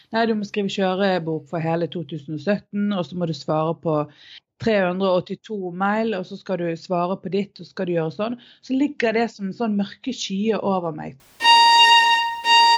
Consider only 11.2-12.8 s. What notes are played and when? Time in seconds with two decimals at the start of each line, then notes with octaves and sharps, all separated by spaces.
11.42 A#5
12.46 A#5